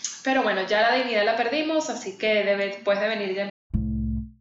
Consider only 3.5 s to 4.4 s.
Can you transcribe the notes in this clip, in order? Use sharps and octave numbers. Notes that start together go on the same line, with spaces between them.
C2 A2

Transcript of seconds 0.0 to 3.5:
Pero bueno, ya la dignidad la perdimos, así que debe- después de venir ya en